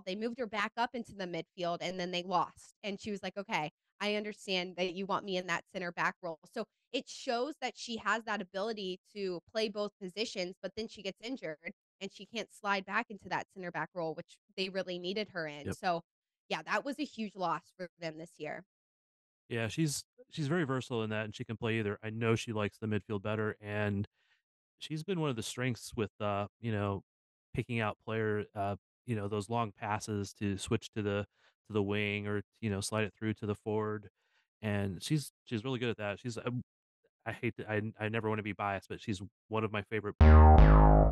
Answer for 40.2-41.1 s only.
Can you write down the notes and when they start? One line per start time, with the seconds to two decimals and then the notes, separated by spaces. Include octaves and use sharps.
40.21 D#2
40.58 G#1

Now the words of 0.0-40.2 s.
They moved her back up into the midfield, and then they lost, and she was like, "Okay, I understand that you want me in that center back role." So, it shows that she has that ability to play both positions, but then she gets injured, and she can't slide back into that center back role, which they really needed her in. Yep. So, yeah, that was a huge loss for them this year. Yeah, she's she's very versatile in that, and she can play either. I know she likes the midfield better, and she's been one of the strengths with, uh, you know, picking out player uh, you know, those long passes to switch to the to the wing or, you know, slide it through to the forward, and she's she's really good at that. She's um, I hate to I I never wanna be biased, but she's one of my favorite